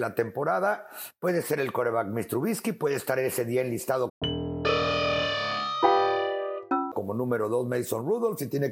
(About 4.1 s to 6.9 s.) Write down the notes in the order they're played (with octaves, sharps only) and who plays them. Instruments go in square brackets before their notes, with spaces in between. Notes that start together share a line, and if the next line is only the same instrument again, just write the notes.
[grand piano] E1 F#7
[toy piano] A4 A#4 [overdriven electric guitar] D5 D#5
[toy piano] F4 F5 G5 [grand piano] G4 B4
[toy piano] C#4 F4 E6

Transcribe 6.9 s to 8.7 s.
como número dos Mason Rudolph, si tiene